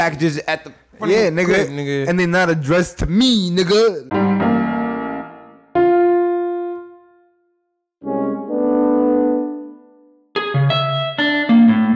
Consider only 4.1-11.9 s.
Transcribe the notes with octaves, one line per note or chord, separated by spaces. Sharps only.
G#2 G3
A1 A#3
F4
C2 G#3 C#4
A3 B3 D4
G#4
C#3
E5
D4
A#3
A2